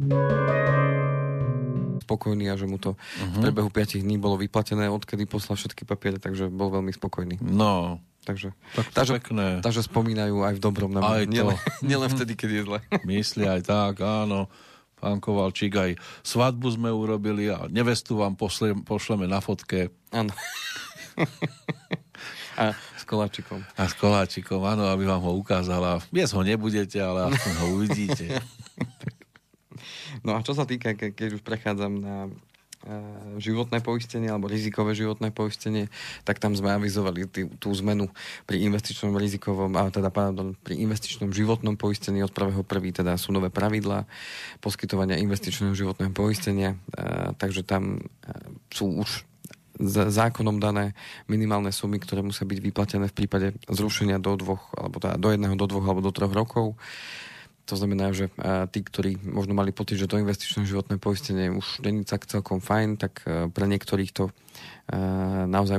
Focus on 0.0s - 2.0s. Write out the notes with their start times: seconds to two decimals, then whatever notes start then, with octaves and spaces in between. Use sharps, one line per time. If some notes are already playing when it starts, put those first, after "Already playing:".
Already playing: C#3
0.11 B4 C#5
0.30 A3 C5 D5
0.47 C#5 D#5
0.66 C#3 C5 D5
1.03 C#3
1.41 B2
1.76 F#3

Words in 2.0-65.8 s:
spokojný a že mu to uh-huh. v prebehu 5 dní bolo vyplatené, odkedy poslal všetky papiere, takže bol veľmi spokojný. No, Takže, tak takže, pekné. takže spomínajú aj v dobrom na mňa. Nielen, nielen vtedy, keď je zle. Myslí aj tak, áno. Pán Kovalčík, aj svadbu sme urobili a nevestu vám pošlem, pošleme na fotke. Áno. a s koláčikom. A s koláčikom, áno, aby vám ho ukázala. Vies ho nebudete, ale aspoň ho uvidíte. no a čo sa týka, ke, keď už prechádzam na životné poistenie alebo rizikové životné poistenie, tak tam sme avizovali tý, tú zmenu pri investičnom rizikovom, a teda pardon, pri investičnom životnom poistení od 1.1. teda sú nové pravidlá poskytovania investičného životného poistenia, e, takže tam e, sú už zákonom dané minimálne sumy, ktoré musia byť vyplatené v prípade zrušenia do dvoch, alebo teda do jedného, do dvoch alebo do troch rokov. To znamená, že tí, ktorí možno mali pocit, že to investičné životné poistenie už není tak celkom fajn, tak pre niektorých to naozaj